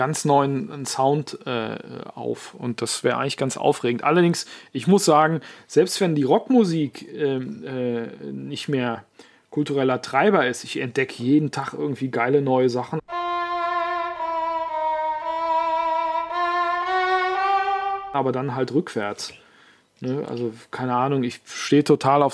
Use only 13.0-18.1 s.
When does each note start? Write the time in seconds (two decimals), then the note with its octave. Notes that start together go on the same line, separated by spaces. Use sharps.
13.10 F4
14.17 E4
14.71 D#4
15.24 E4
16.31 F4
16.85 F#4
17.38 G4